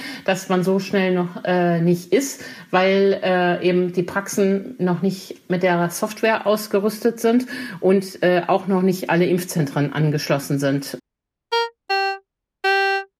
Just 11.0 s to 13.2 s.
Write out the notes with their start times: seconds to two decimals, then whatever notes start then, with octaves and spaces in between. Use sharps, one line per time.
11.53 A#4
11.90 G4
12.64 G4